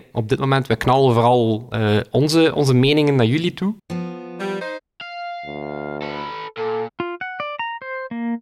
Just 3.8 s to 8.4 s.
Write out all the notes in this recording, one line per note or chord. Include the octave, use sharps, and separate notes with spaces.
F3 B3
G3
D#4 C5
F5
D2
A4 B4
A#2 A4
F4
F#5
D5
A#5
C5
A#3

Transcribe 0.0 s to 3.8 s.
Op dit moment, we knallen vooral onze, onze meningen naar jullie toe.